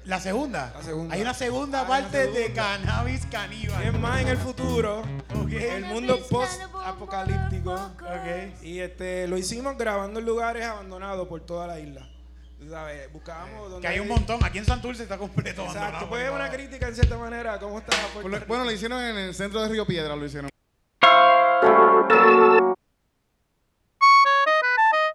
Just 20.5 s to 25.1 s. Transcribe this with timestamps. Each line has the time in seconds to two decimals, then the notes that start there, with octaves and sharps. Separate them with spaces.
21.03 E4 C5 F5 C#6
21.62 G3 A3 C#4 F#4 A4
22.10 F#3 A#3 A4 A5 E6
24.02 C#6
24.25 C#5
24.46 D#5
24.62 B4
24.77 A5
24.92 D#5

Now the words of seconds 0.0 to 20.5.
La segunda. La segunda. Hay una segunda una parte de. Cannabis Caníbal. Es más en el futuro, el mundo post-apocalíptico. Ok. Y este, lo hicimos grabando en lugares abandonados por toda la isla. ¿Sabes? Buscábamos donde Que hay un montón. Aquí en Santurce está completo. Exacto, abandonado, pues por una crítica en cierta manera, ¿cómo está? Bueno, lo hicieron en el centro de Río Piedra, lo hicieron.